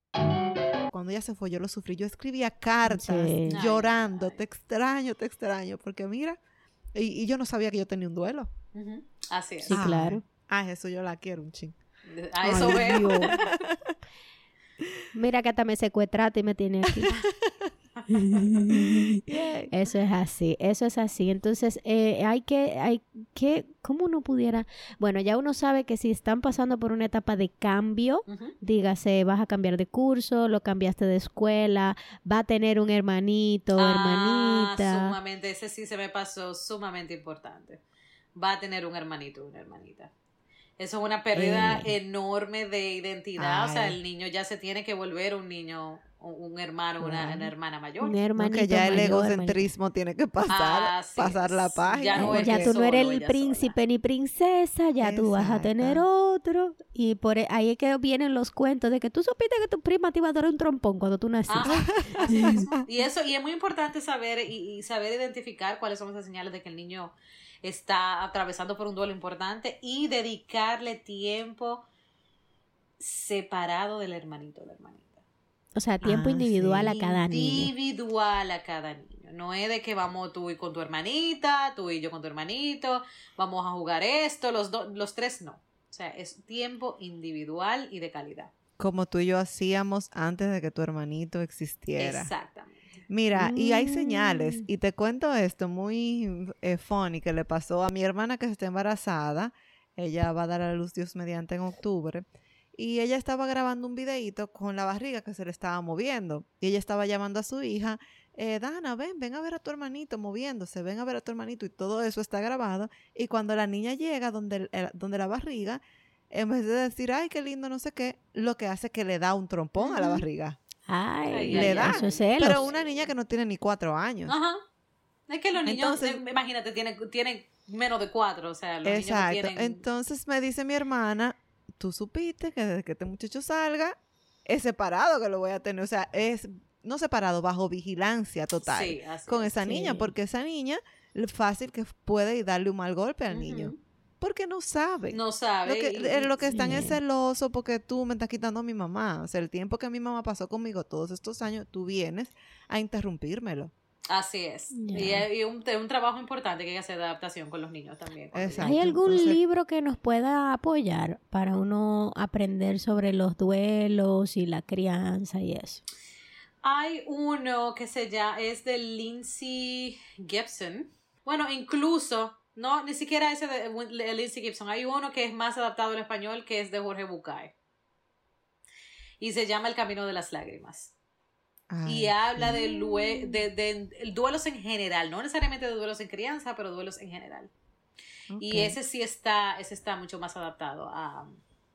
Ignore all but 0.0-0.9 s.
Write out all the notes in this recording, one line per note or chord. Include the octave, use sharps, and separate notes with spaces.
G2 D#3 A3 F#4 E5 G#5
G3 F#4
F#4 C5 E5
C4 G#4 B4 C#5 D5 G#5